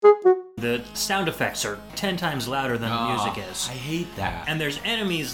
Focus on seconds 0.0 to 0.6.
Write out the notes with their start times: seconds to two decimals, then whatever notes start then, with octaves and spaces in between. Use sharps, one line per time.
0.04 G#4
0.25 F#4